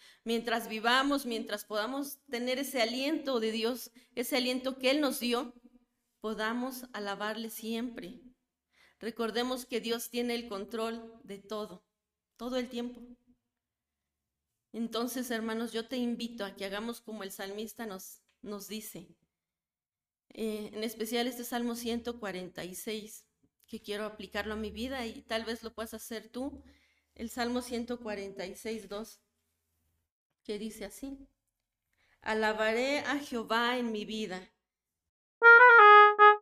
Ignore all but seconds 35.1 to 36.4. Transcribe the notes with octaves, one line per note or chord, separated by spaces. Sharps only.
A#4
B4
A#4
G#4
G#4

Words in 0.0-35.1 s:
Mientras vivamos, mientras podamos tener ese aliento de Dios, ese aliento que Él nos dio, podamos alabarle siempre. Recordemos que Dios tiene el control de todo, todo el tiempo. Entonces, hermanos, yo te invito a que hagamos como el salmista nos, dice, eh, en especial este Salmo 146, que quiero aplicarlo a mi vida y tal vez lo puedas hacer tú, el Salmo 146, 2, que dice así, alabaré a Jehová en mi vida